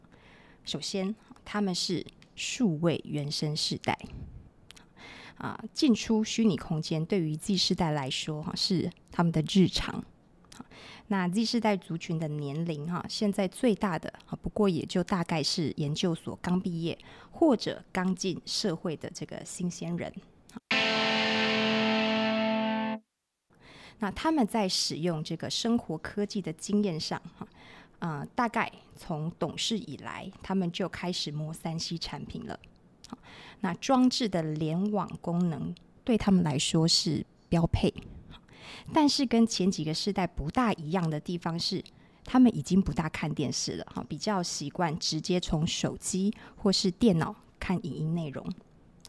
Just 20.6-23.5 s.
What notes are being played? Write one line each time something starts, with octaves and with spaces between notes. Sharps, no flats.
A3 C4